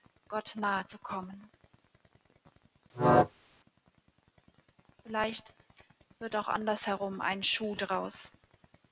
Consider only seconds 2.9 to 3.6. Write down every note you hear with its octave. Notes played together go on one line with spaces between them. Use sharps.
E2 G#2 B2 D3 F3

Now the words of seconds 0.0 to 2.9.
Gott nahe zu kommen.